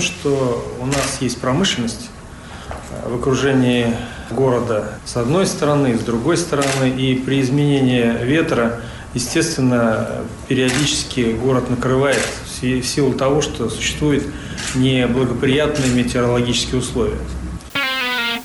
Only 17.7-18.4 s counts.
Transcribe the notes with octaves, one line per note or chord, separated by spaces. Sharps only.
C#4
C4
B3
A#3